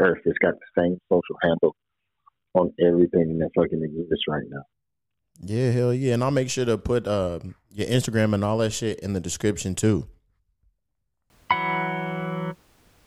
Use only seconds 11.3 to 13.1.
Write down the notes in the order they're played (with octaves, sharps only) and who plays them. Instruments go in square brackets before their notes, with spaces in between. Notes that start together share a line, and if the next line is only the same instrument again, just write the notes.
[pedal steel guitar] E3 F#3 F#5 B5